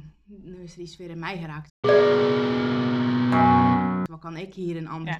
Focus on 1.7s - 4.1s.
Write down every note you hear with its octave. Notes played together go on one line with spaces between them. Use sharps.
B2 A#3 G#4 D5
F#2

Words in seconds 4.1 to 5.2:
Wat kan ik hierin anders Ja.